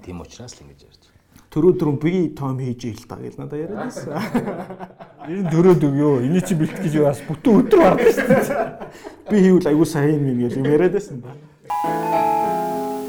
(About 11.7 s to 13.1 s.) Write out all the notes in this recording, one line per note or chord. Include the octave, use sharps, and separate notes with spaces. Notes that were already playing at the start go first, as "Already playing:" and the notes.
Already playing: G#5 B5
E3 A3 D4 F4
A5
D3 A3 E4 E5 G#5
F3 G#3 C4 F4
C3 G#3 C4